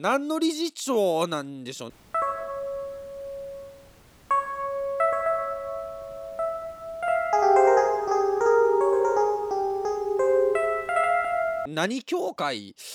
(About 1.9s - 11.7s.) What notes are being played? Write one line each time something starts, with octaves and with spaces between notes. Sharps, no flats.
E5
C#5
C#5
E5
C#5
E5
E5
F5
E5
G#4
G4
C5
A#4
G#4
G4
G#4
A#4
G#4
C#5
C5
A#4
G#4
G4
G#4
C5
E5
F5
E5
F5
F5